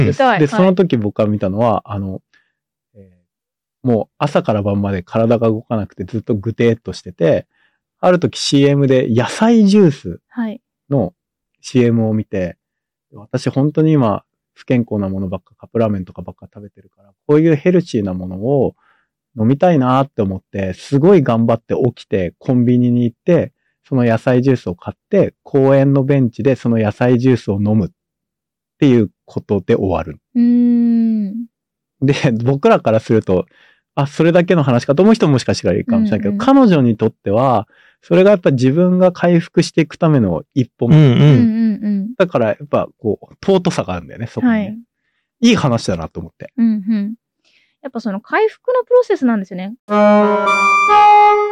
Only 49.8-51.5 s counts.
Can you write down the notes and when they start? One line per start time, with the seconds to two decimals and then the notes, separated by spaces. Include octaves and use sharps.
49.90 G#3
50.21 G3
50.46 D6
50.88 G#4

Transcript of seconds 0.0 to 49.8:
たい。で、はいその時僕が見たのは、あの、えーもう朝から晩まで体が動かなくてずっとぐてーっとしてて、ある時 CM で野菜ジュースはい。の CM を見て、私本当に今不健康なものばっかカップラーメンとかばっか食べてるから、こういうヘルシーなものを飲みたいなって思って、すごい頑張って起きてコンビニに行って、その野菜ジュースを買って、公園のベンチでその野菜ジュースを飲むっていうことで終わる。で、僕らからすると、あ、それだけの話かと思う人ももしかしたらいるかもしれないけど、うんうん彼女にとっては、それがやっぱ自分が回復していくための一歩目。うんうん。だからやっぱこう、尊さがあるんだよね、そこにね、はい。いい話だなと思って。うんうん。やっぱその回復のプロセスなんですよね。